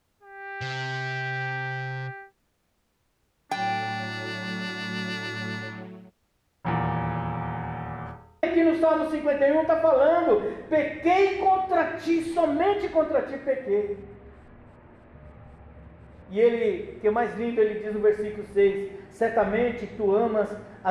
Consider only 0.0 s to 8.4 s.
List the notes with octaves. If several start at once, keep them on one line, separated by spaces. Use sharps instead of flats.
G4
C3
A2 F#3 D4 G5
D#1 E2 A#2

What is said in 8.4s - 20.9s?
aqui no Salmo 51 está falando: Pequei contra ti, somente contra ti pequei. E ele, que é mais lindo, ele diz no versículo 6: Certamente tu amas a